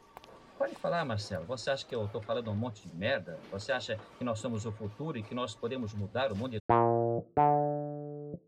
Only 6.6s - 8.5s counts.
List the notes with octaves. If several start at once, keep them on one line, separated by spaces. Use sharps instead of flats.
A#2
D3